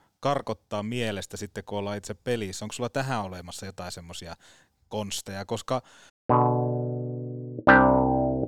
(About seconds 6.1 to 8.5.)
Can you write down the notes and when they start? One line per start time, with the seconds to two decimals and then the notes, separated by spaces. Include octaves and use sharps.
6.29 B2 D3
7.67 C2 C3 G3 D4 G4